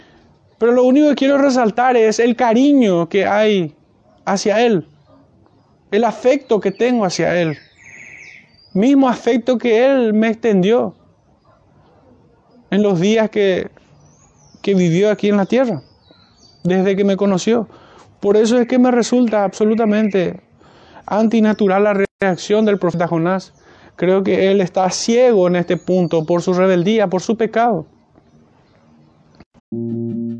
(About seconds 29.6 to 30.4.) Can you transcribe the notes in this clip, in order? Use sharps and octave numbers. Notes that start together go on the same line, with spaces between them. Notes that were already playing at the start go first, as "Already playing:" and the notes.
A#2
A#2
A#2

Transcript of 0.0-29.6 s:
pero lo único que quiero resaltar es el cariño que hay hacia Él, el afecto que tengo hacia Él mismo afecto que Él me extendió en los días que, que vivió aquí en la tierra, desde que me conoció. Por eso es que me resulta absolutamente antinatural la reacción del profeta Jonás. Creo que él está ciego en este punto por su rebeldía, por su pecado.